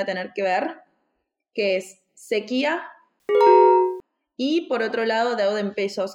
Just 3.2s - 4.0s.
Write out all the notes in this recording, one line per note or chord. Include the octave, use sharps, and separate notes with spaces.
G#4
B4
A#5
F#4